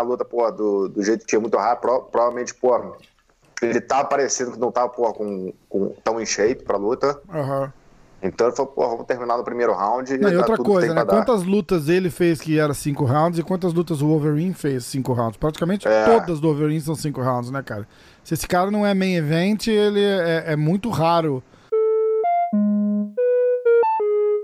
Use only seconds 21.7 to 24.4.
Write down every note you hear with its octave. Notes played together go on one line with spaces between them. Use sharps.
A4
F5
G#3
B4
A#4
A5
G#4